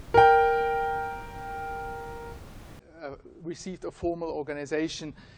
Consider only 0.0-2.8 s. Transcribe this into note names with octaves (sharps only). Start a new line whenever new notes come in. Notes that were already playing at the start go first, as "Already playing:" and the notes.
A#4 G5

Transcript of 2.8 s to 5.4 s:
uh, received a formal organization,